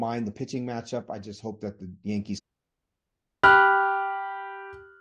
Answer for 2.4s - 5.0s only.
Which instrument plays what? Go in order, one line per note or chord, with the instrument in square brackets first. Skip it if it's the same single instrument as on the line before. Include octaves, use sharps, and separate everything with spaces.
[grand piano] G4 B5 F6 F#6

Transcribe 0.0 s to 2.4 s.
mind the pitching matchup. I just hope that the Yankees